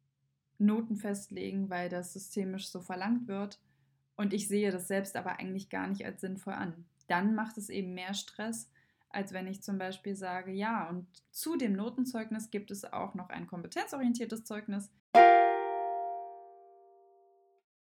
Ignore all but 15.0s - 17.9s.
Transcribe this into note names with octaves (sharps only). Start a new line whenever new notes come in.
F4 G4 A#4 F5